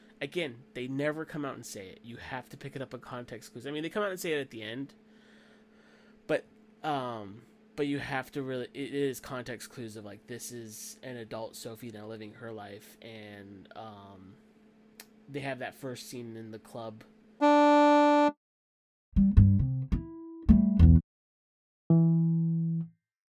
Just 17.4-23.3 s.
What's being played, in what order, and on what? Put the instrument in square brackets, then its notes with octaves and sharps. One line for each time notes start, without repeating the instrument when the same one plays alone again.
[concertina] D4
[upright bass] G3
G2
C3
E4
G3 A3
B1 E2
[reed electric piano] E3